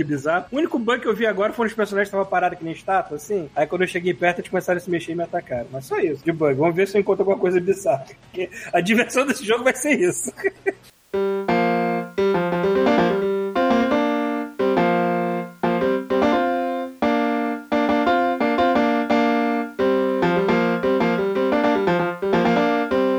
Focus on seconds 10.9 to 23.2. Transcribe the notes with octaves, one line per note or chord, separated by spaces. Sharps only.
G3
F3 A#3
G3
F3
F3
G3
G3 C4
A#3 D4
F3 A#3
G3
G3
C4 F4
A#3
C4
A#3 D4
G3 C4
F3 A#3
F3 A#3
G3 C4
G3 C4
A#3 D4
C4 F4
A#3 D4
A#3 D4
A#3 D4
C4 F4
A#3 D4
C4 F4
A#3 D4
A#3 D4
G3 C4
F3
G3
F3 A#3
G3 C4
F3 A#3
G3
G3 C4
A#3 D4
A#3 D4
G3
F3
F3
G3
F3 A#3
F3 A#3
A#3 D4
G3 C4